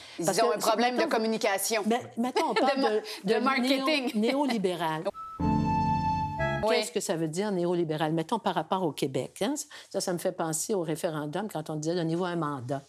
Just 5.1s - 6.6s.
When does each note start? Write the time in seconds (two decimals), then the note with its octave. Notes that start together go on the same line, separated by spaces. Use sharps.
5.14 E6
5.40 G1 F2 D3 A3 A5
6.39 C#2 E5 G#5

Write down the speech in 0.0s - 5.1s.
Ils ont un problème de communication. Mais, mettons, on parle de, marketing. néolibéral.